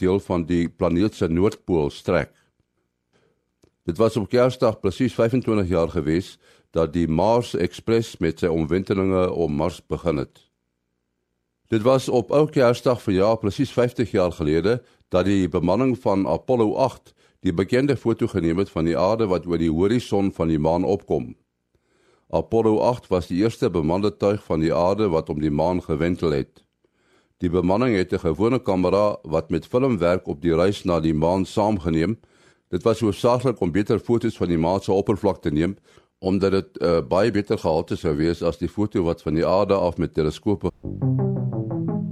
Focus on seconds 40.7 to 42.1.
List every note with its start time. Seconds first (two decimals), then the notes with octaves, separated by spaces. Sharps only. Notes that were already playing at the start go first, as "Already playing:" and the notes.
40.84 G1
41.02 C3
41.19 G3
41.36 B2
41.53 A2
41.71 E3
41.88 G#3